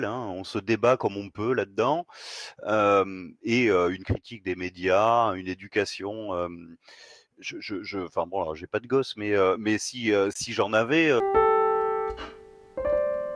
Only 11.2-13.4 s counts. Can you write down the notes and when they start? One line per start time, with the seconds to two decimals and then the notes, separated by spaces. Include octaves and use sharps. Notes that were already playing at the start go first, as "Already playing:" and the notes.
Already playing: G4
11.35 A4
12.77 C5
12.85 D5
12.92 C5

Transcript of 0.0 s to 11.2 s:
Hein, on se débat comme on peut là-dedans, et une critique des médias, une éducation je, je, je, enfin bon, j'ai pas de gosse, mais mais si si j'en avais,